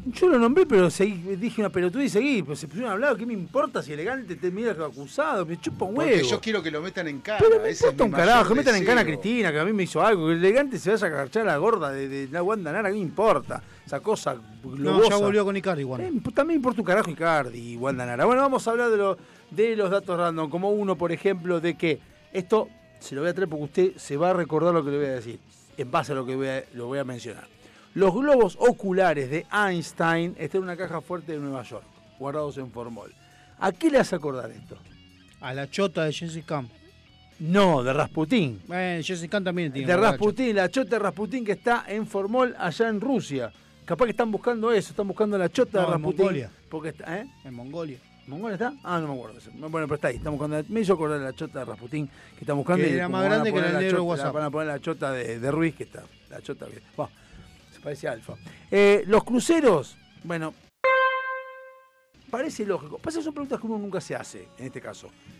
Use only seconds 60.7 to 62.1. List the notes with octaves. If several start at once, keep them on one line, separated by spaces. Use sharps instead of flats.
C5